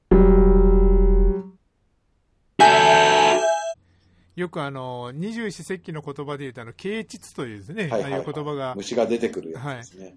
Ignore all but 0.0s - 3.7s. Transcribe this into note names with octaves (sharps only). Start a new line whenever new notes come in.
E1 F#3 G3
F#4 A4 E5 G#5 G6